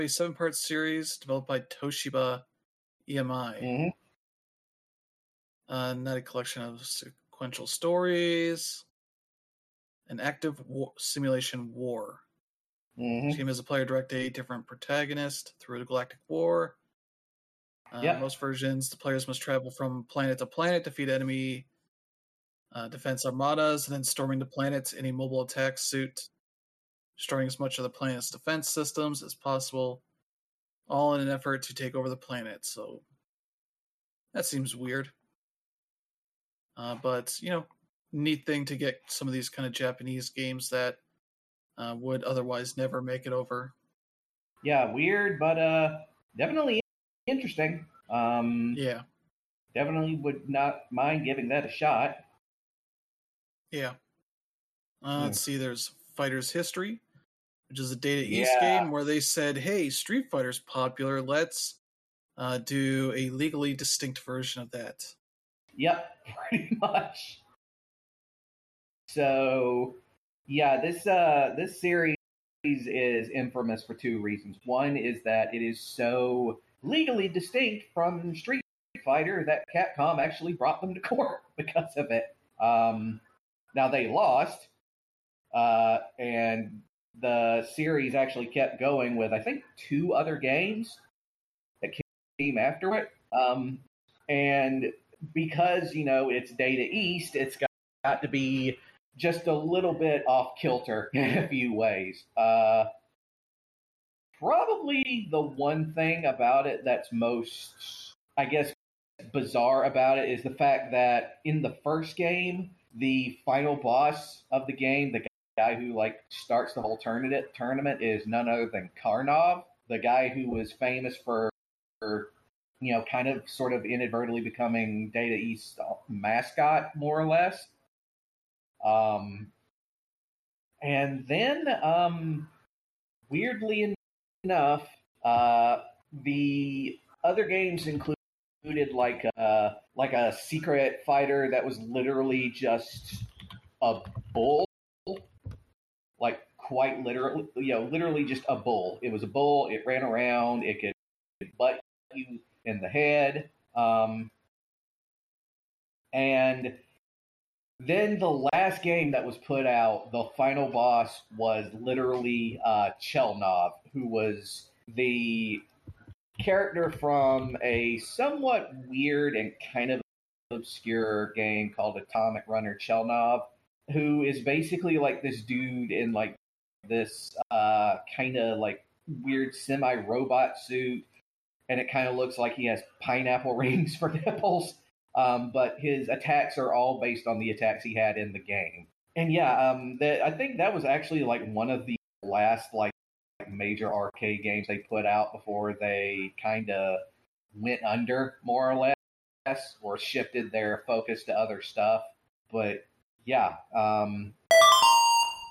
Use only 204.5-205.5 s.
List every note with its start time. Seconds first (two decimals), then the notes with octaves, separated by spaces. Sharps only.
204.51 E5
204.61 D6
204.72 C6
204.82 A#5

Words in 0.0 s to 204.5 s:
a seven part series developed by Toshiba EMI. hmm Uh, not a collection of sequential stories. An active war- simulation war. hmm This game has a player direct a different protagonist through the galactic war. Uh, Yep. Most versions, the players must travel from planet to planet, defeat enemy uh, defense armadas, and then storming the planets in a mobile attack suit, destroying as much of the planet's defense systems as possible, all in an effort to take over the planet. So that seems weird. Uh, but, you know, neat thing to get some of these kind of Japanese games that uh, would otherwise never make it over. Yeah, weird, but uh, definitely interesting. Um, Yeah, definitely would not mind giving that a shot. yeah. Uh, Let's see. There's Fighter's History, which is a Data Yeah. East game where they said, "Hey, Street Fighter's popular. Let's uh, do a legally distinct version of that." Yep, pretty much. So, yeah, this uh, this series is infamous for two reasons. One is that it is so legally distinct from Street Fighter that Capcom actually brought them to court because of it. Um, now they lost, uh, and the series actually kept going with I think two other games that came after it. Um, and because you know it's Data East, it's got, got to be just a little bit off kilter in a few ways. Uh, probably the one thing about it that's most, I guess, bizarre about it is the fact that in the first game, the final boss of the game, the guy who like starts the whole tournament tournament, is none other than Karnov, the guy who was famous for, you know, kind of sort of inadvertently becoming Data East mascot, more or less. Um, and then, um, weirdly enough, uh, the other games included like a, like a secret fighter that was literally just a bull, like quite literally, you know, literally just a bull. It was a bull. It ran around. It could butt you in the head. Um, and then the last game that was put out, the final boss was literally uh, Chelnov, who was the character from a somewhat weird and kind of obscure game called Atomic Runner Chelnov, who is basically like this dude in like this uh, kind of like weird semi robot suit, and it kind of looks like he has pineapple rings for nipples. Um, but his attacks are all based on the attacks he had in the game. And yeah, um, that I think that was actually like one of the last like major arcade games they put out before they kind of went under, more or less, or shifted their focus to other stuff. But yeah, um,